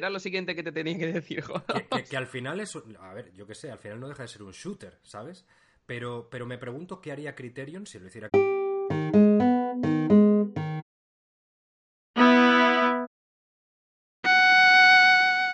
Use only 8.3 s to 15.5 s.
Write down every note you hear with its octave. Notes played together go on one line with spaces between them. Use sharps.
G4
D#3
G#3
B3
D#3
G#3
D#3
B3 E4
F#5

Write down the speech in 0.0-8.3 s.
era lo siguiente que te tenía que decir, joder. Que, al final es. A ver, yo qué sé, al final no deja de ser un shooter, ¿sabes? Pero, pero me pregunto qué haría Criterion, si lo hiciera